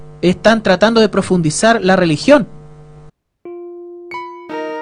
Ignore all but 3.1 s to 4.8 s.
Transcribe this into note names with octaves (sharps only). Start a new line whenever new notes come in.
F4
B5 C#7
D#4 A#4 D#5